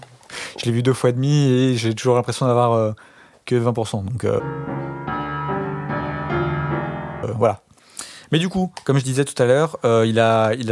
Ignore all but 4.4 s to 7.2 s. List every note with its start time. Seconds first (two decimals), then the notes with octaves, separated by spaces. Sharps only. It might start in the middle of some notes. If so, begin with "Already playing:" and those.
Already playing: D2 C#3 E3 A#4
4.67 C#2 C#3 E3
5.07 D2 D3
5.48 A1 G2 D3 G4
5.89 E1 D2 D3
6.30 E1 D2 D3 F4
6.70 E1 E2 E3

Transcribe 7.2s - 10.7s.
voilà. Mais du coup, comme je disais tout à l'heure, euh, il, a,